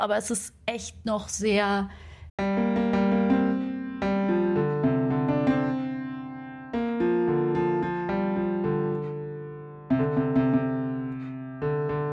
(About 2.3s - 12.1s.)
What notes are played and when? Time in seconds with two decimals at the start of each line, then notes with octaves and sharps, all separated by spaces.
2.39 G3
2.57 A#3
2.76 A#3
2.93 G3
3.12 A#3
3.30 C4
4.02 G3
4.29 F3
4.56 D3
4.83 C3
5.10 D3
5.28 D4
5.47 C4
6.73 A#3
7.00 F3
7.28 D3
7.55 F3
7.83 F3
8.09 G3
8.36 F3
8.64 D3
9.90 C3
9.99 D3
10.17 C3
10.36 C3
10.53 C3
11.62 D3
11.89 D3